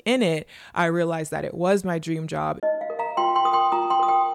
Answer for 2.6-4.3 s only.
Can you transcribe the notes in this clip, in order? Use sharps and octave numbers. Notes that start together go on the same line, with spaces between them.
D#4 D#5
F5
A#4
F5 A#5
F4 G5 C6
G5 C6
A#4 D#6
G5 C6
F4 A#5 D#6
G5 C6
A#4 D#6
G5 C6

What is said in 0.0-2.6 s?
in it, I realized that it was my dream job.